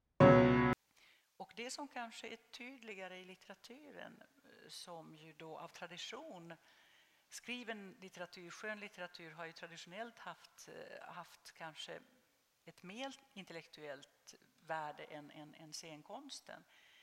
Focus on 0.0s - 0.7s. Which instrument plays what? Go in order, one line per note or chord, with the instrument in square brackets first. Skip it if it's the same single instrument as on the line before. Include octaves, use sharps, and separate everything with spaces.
[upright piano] C#2 B2 F#3 C#4 C#5